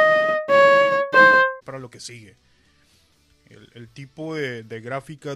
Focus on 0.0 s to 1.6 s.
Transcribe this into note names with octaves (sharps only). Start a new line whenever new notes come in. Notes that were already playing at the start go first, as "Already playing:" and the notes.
Already playing: D#5
C#5
C5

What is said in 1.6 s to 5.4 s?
para lo que sigue. El, el tipo de, de gráfica,